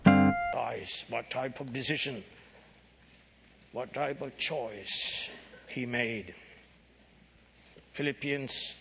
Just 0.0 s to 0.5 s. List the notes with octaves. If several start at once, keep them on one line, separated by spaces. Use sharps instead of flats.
G2 D3 G3 C4 F5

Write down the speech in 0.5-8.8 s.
eyes, what type of decision, what type of choice he made. Philippians